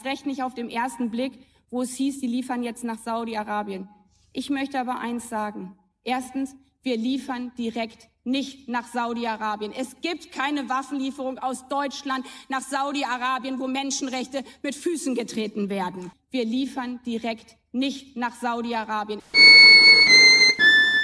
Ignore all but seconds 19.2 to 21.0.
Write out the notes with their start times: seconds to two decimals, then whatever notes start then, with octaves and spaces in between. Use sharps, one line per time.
19.36 C#7
20.09 C7
20.61 A6